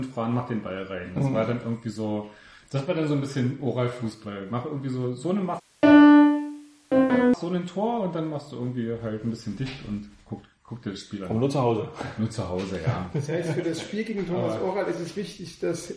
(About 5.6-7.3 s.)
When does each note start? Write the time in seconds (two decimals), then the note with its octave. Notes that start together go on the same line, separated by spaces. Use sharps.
5.83 D4
6.92 C4
7.10 B3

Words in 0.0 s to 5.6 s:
Fran macht den Ball rein. Das war dann irgendwie so, das war dann so ein bisschen Oral-Fußball. Mach irgendwie so, so eine, mach